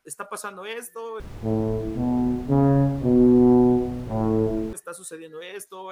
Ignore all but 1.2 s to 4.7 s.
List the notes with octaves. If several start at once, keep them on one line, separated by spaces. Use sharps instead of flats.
A2
B2
C#3
B2
A2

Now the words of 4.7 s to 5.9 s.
está sucediendo esto,